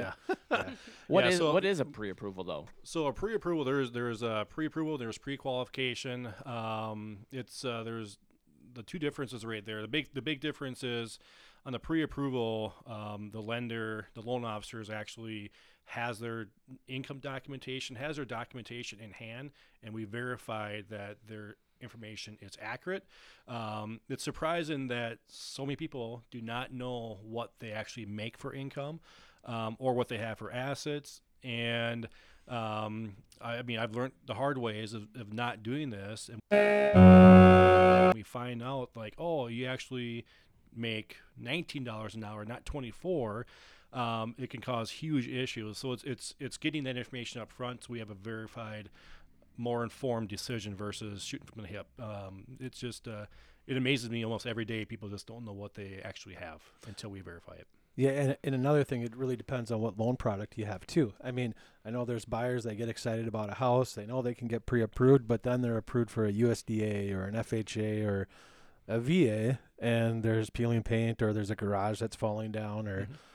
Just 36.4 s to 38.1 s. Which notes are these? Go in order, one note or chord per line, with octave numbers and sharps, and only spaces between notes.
G#3
F#2 F#3
F#2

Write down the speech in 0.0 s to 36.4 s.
yeah. Yeah. What Yeah, is so- what is a pre-approval though? So a pre-approval, there's there's a pre-approval, there's pre-qualification. Um, it's uh, there's the two differences right there. The big the big difference is on the pre-approval, um, the lender, the loan officers actually has their income documentation, has their documentation in hand, and we verify that their information is accurate. Um, it's surprising that so many people do not know what they actually make for income um, or what they have for assets. And um, I, I mean, I've learned the hard ways of, of not doing this, and